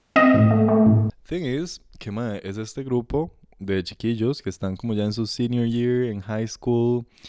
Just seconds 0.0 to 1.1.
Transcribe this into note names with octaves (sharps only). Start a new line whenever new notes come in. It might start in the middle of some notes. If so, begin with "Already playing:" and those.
C4 D#5
A2
A3
A3
A2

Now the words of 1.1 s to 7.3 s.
thing is, que mae, es este grupo de chiquillos que están como ya en su senior year en high school